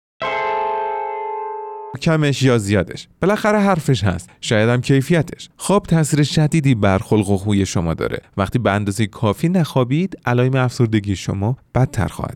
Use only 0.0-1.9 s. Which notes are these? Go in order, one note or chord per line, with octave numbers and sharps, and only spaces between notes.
G#4 A4 C5 E5